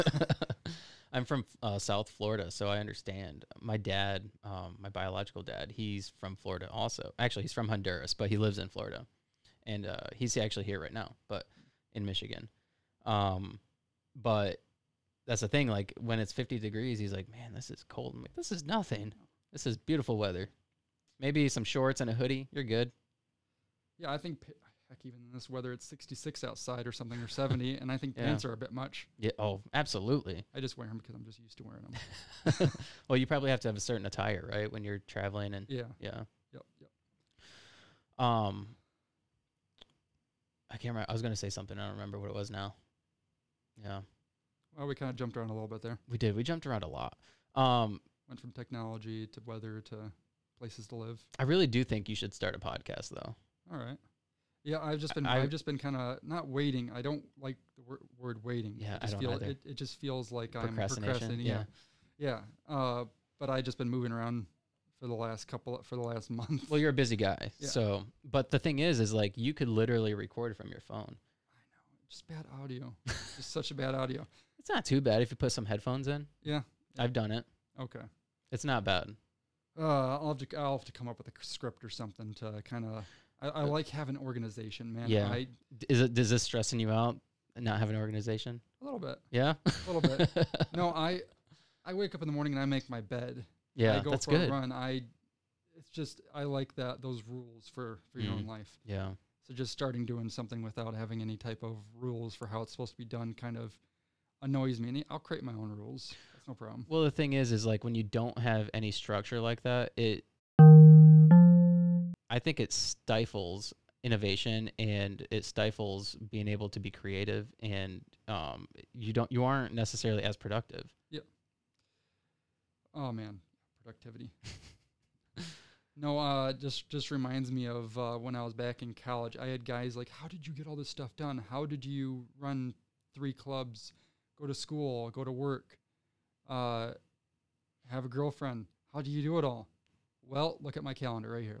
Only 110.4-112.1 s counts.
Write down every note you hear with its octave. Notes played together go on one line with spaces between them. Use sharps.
D#3
F3